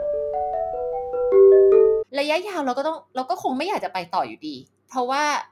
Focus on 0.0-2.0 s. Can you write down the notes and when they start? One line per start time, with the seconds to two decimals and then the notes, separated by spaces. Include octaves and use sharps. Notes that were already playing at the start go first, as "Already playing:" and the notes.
Already playing: D5
0.13 A4
0.34 F#5
0.53 E5
0.73 B4
0.93 G5
1.13 B4
1.32 G4
1.52 D#5
1.72 A4